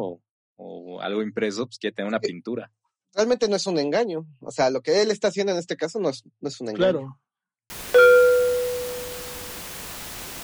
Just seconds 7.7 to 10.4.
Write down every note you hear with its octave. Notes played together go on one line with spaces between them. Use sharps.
B4 F6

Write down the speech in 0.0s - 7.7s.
O, o, algo impreso, pues quiere tener una pintura realmente no es un engaño. O sea, lo que él está haciendo en este caso no es, no es un engaño. Claro.